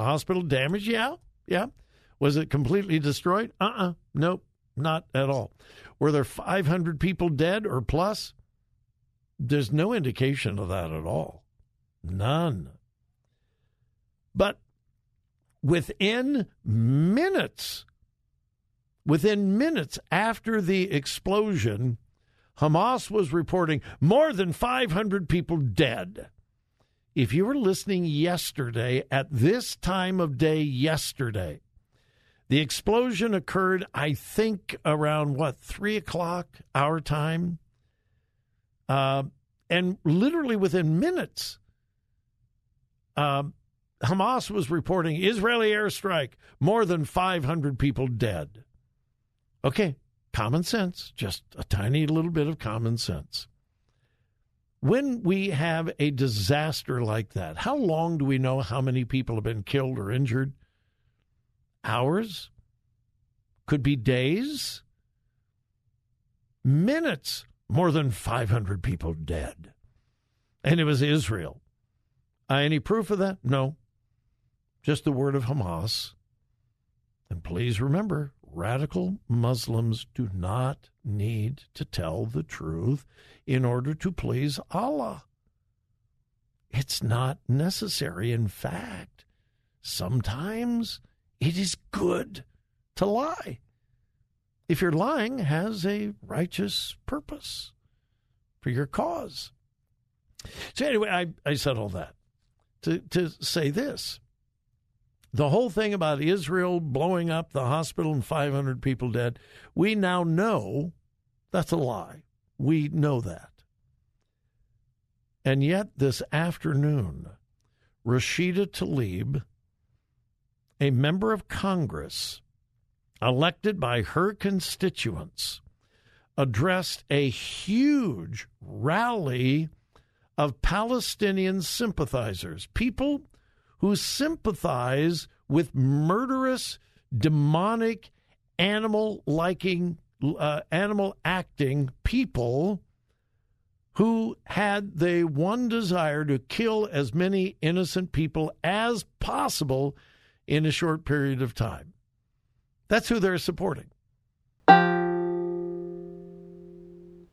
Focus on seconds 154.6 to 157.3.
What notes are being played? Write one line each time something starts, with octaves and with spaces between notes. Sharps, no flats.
F3 G4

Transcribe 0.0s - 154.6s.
hospital damaged? Yeah. Yeah. Was it completely destroyed? Uh uh-uh. uh Nope. Not at all. Were there 500 people dead or plus? There's no indication of that at all. None. But within minutes, within minutes after the explosion, Hamas was reporting more than 500 people dead. If you were listening yesterday, at this time of day yesterday, the explosion occurred, I think, around what, three o'clock our time? Uh, and literally within minutes, uh, Hamas was reporting Israeli airstrike, more than 500 people dead. Okay, common sense, just a tiny little bit of common sense. When we have a disaster like that, how long do we know how many people have been killed or injured? hours, could be days, minutes, more than 500 people dead. And it was Israel. Any proof of that? No. Just the word of Hamas. And please remember, radical Muslims do not need to tell the truth in order to please Allah. It's not necessary. In fact, sometimes It is good to lie. If you're lying, has a righteous purpose for your cause. So anyway, I, I said all that to, to say this. The whole thing about Israel blowing up the hospital and 500 people dead, we now know that's a lie. We know that. And yet, this afternoon, Rashida Tlaib, a member of Congress elected by her constituents, addressed a huge rally of Palestinian sympathizers, people who sympathize with murderous, demonic, animal liking, uh, animal acting people who had the one desire to kill as many innocent people as possible in a short period of time. That's who they're supporting